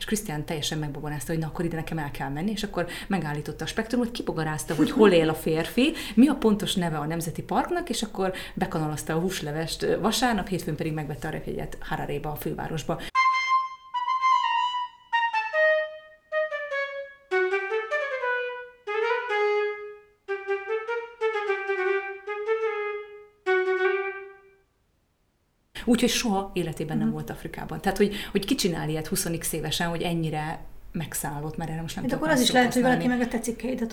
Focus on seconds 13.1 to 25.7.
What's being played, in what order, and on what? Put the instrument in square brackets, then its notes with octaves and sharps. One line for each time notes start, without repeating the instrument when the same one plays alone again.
[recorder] C6
C6
B5
C6
C6
B5
A#5
B5
A#5
A5
D#5
D#5
D5
C#5
F#4
G4
A4
D5
C#5
C5
B4
G#4
A4
A#4
B4
G#4
G4
G4
A4
A#4
A4
G#4
G4
G4
F#4
G4
G#4
A4
A4
G#4
F#4
F#4
F#4
G4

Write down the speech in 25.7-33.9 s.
Úgyhogy soha életében nem mhm. volt Afrikában. Tehát, hogy, hogy ki csinál ilyet 20 évesen, hogy ennyire megszállott, mert erre most nem De akkor az is lehet, hogy valaki meg a tecikkeidet